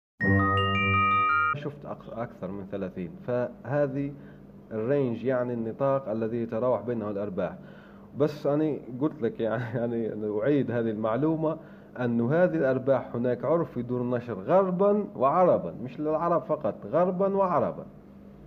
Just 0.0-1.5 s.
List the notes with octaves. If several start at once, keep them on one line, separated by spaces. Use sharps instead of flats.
G2 A#6
D#6
F7
G2 D7
D#6
D#6
F6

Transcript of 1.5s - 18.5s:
شفت أكثر من 30 فهذه الرينج يعني النطاق الذي يتراوح بينه الأرباح. بس أنا قلت لك يعني يعني أعيد هذه المعلومة أن هذه الأرباح هناك عرف في دور النشر غربا وعربا مش للعرب فقط غربا وعربا.